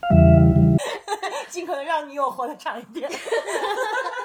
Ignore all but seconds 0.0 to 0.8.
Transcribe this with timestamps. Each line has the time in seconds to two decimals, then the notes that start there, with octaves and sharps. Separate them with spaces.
0.03 F5
0.10 E2 C#3 E3 G3 E5
0.56 C#3 E3 G3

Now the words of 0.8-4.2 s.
尽可能让女友活得长一点。